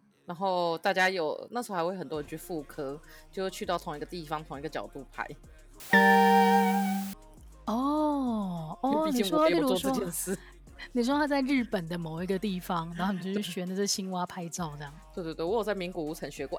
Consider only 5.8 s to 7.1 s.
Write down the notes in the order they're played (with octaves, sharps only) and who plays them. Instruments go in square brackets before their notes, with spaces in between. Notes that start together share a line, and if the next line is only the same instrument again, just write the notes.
[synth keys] G3 [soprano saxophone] A#4 [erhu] G5 [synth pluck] A6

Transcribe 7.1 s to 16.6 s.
哦哦，你说例如说。你说他在日本的某一个地方，然后你就去学那只青蛙拍照，这样。对对对，我有在名古屋城学过。